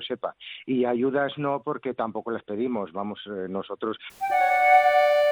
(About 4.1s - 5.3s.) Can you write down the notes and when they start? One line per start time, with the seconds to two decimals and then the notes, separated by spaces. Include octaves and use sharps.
4.21 G5
4.31 D5 F#5
4.41 C#5
4.50 D5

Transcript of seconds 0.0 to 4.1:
sepa. Y ayudas no, porque tampoco las pedimos, vamos, eh, nosotros...